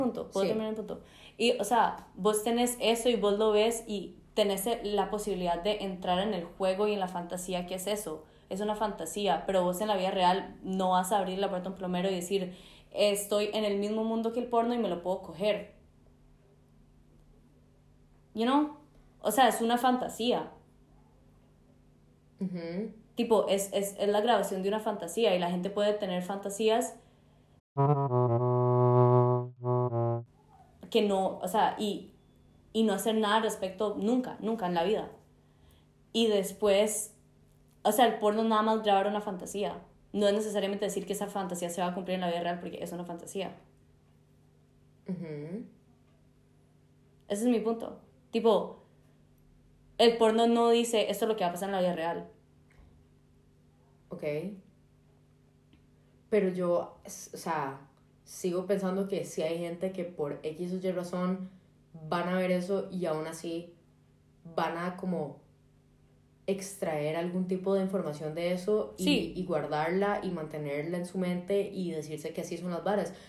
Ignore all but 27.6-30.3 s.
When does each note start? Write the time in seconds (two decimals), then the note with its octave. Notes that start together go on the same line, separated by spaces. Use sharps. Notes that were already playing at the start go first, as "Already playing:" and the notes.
27.78 C#3
27.87 D3
27.95 C#3
28.08 B2
28.28 A#2
28.38 B2
29.59 B2
29.89 A#2